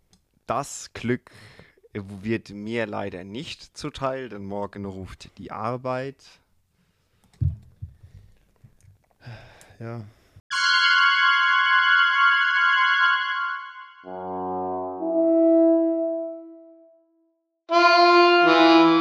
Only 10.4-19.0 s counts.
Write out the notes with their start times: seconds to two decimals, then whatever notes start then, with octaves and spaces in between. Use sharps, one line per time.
10.50 C6 C#6 F6 F#6 G#6
14.06 F#2
15.01 E4
17.71 F4
18.43 E3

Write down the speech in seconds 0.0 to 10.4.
Das Glück wird mir leider nicht zuteil, denn morgen ruft die Arbeit. Ja.